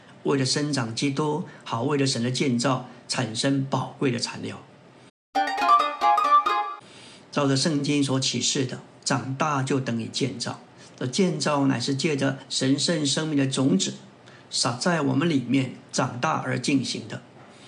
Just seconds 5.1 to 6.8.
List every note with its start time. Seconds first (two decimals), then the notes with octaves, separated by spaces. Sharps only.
5.35 D4 G5
5.47 A#5
5.58 G#4 A#5
5.61 F4
5.68 D6
5.79 D4 D#6
6.01 F4 G#4 D6
6.17 D#6
6.24 D4 D6
6.46 F4 D#6
6.49 G#4